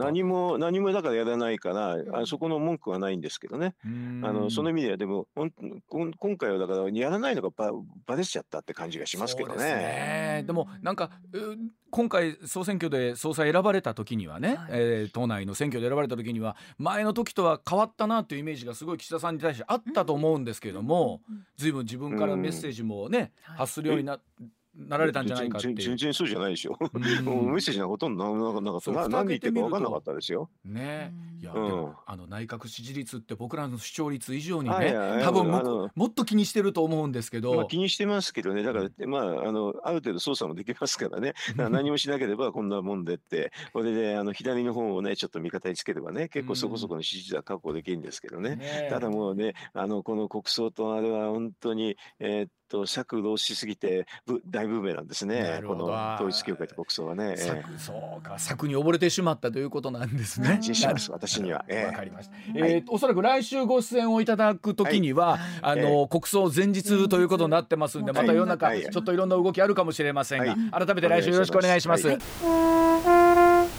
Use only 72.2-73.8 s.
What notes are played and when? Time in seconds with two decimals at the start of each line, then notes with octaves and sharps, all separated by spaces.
72.43 E4
73.04 F4
73.35 F4